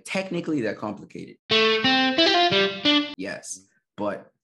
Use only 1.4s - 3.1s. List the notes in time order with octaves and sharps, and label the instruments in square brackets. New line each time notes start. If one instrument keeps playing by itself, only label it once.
[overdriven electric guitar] A3
C4
E4
G4
F4
G3
D4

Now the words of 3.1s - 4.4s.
yes, mm-hmm. but